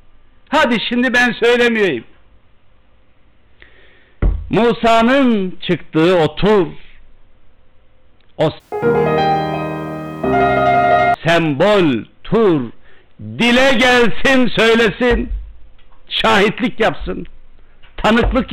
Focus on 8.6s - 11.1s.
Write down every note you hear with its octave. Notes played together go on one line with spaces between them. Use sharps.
G#4
D#2 D#3 G3 A#4
G#4
D#5
G5
D#5
C2 C3 G3 D#5
F5
D#5
F5
D#5
F5
D#5
F5
D#5
F5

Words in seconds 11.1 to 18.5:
sembol tur, dile gelsin söylesin, şahitlik yapsın, tanıklık